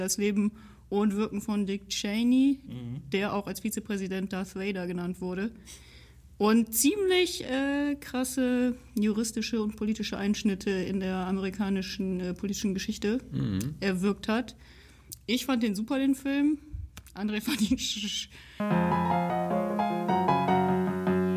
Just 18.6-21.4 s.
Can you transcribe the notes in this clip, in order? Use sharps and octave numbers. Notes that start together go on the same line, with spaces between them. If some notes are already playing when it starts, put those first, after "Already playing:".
Already playing: G#3
F2
F2 G#5 B5
A#5
F2 F5 G#5
F3 D#5 F#5
G#3 C#5 F5
G#3
F5 G#5
F3
F#2 F#5 A#5
C#3 G#5 B5
F#2 F#5 A#5
F#2
F#2
F#2